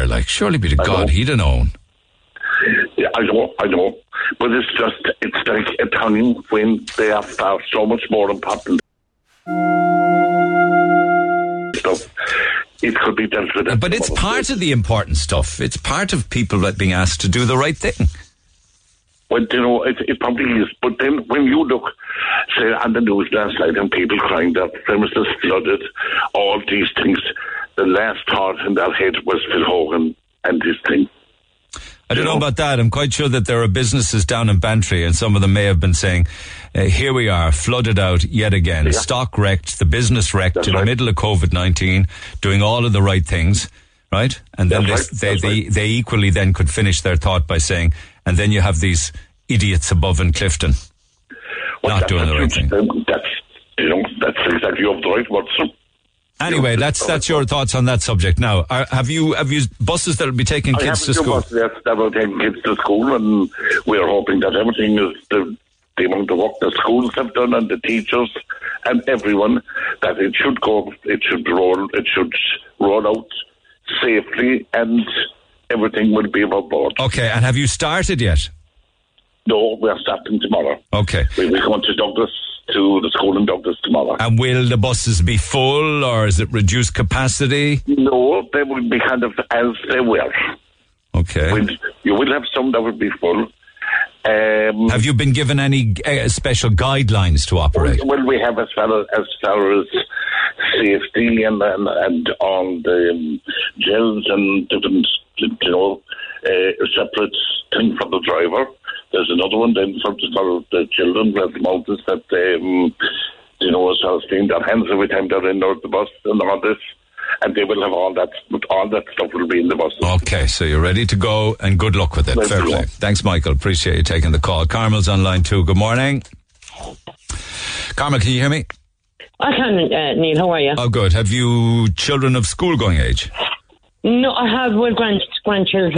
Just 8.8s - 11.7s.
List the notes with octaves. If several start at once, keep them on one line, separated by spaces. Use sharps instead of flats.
F3 D#4 F5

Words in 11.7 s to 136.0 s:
stuff. It could be dealt with. But it's part of the important stuff. It's part of people like being asked to do the right thing. Well, you know, it, it probably is. But then when you look, say, on the news last night and people crying that premises flooded, all these things, the last thought in their head was Phil Hogan and this thing. I don't You know know? about that. I'm quite sure that there are businesses down in Bantry, and some of them may have been saying, uh, "Here we are, flooded out yet again, Yeah. stock wrecked, the business wrecked That's in the middle of COVID nineteen, doing all of the right things, right?" And then That's they, right. they, they they equally then could finish their thought by saying, "And then you have these idiots above in Clifden Well, not doing the right thing." That's, you know, that's exactly of the right words. Anyway, that's that's your thoughts on that subject. Now, are, have you have you buses that will be taking I kids to school? buses yes, that will take kids to school, and we're hoping that everything is the, the amount of work the schools have done and the teachers and everyone that it should go, it should roll, it should roll out safely, and everything will be above board. Okay, and have you started yet? No, we're starting tomorrow. Okay. we're going to Douglas to the school in Douglas tomorrow. And will the buses be full or is it reduced capacity? no, they will be kind of as they were. Okay. You will have some that will be full. Um, Have you been given any uh, special guidelines to operate? Well, we have as far as, as far as safety and and, and all the um, gels and different, you know, uh, separate thing for the driver. There's another one then for, for the children where the mountains that um, you know, as far as clean their hands every time they're in or the bus and all this. and they will have all that. All that stuff will be in the bus. Okay, so you're ready to go, and good luck with it. Thank Fair you. play. Thanks, Michael. Appreciate you taking the call. Carmel's on line two. Good morning. Carmel, can you hear me? I can, uh, Neil. How are you? Oh, good. Have you children of school-going age? No, I have well grand grandchildren.